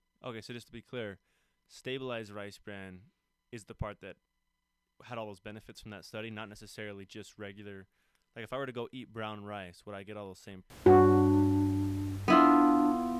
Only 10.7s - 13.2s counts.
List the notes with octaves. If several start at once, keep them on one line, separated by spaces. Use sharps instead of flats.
G2 D4 F#4
B3 D4 E4 F4